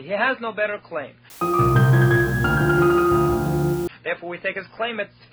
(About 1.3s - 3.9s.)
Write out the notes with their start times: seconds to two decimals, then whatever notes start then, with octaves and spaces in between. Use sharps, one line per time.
1.41 F3 D#6
1.54 D6
1.59 C2 D#6
1.75 C2 G6
1.93 F3 G#6
2.02 G6
2.10 C2 G#6
2.27 A#2
2.44 D2 F6
2.57 F3 G6
2.69 F6
2.78 F3 D#6
2.90 F6
2.95 F3 D#6
3.11 D2
3.28 D2
3.46 F3
3.62 F3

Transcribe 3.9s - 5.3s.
Therefore, we take his claim at